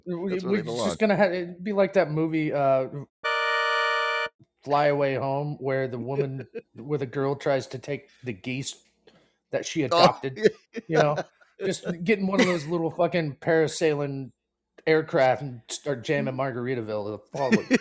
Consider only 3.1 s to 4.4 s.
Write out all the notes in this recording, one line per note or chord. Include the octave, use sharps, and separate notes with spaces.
A#4 D5 D#5 D6 F#6